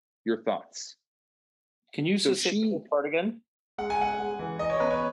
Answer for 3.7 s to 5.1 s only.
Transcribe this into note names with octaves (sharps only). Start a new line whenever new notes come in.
G#3 F#5
G#5
G#3 F#5
G#3
E3
E3 D#5
C#5
B3 B4
C#5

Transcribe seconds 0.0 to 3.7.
Your thoughts? Can you so say she, part again?